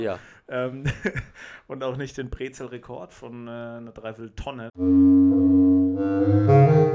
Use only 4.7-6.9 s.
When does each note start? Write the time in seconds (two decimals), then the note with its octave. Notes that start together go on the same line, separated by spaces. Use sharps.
4.77 F#2
5.30 G2
5.35 F#2
5.91 G2
6.20 G#2
6.47 C#3
6.66 D#3